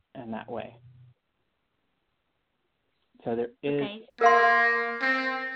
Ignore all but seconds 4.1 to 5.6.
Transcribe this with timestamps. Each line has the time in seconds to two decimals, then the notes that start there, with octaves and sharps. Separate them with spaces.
4.21 A#3 A#4 F5 C6
5.02 C4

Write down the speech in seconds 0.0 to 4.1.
in that way. So there is okay.